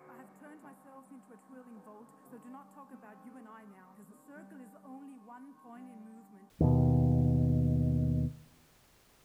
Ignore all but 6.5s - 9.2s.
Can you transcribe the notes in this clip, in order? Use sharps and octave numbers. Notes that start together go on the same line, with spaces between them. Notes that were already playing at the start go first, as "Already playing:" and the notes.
D#2 B2